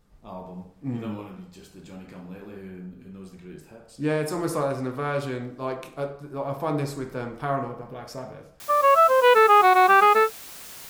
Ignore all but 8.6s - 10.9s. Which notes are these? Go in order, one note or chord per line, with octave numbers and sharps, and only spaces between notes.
D5
C#5
E5
C5
B4
A4
G#4
F#4
F#4
G4
G#4
A4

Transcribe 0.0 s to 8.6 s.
album, you Mm. don't want to be just the Johnny Come Lately who, who knows the greatest hits. Yeah, it's almost like there's an aversion. Like I, I find this with um, Paranoid by Black Sabbath.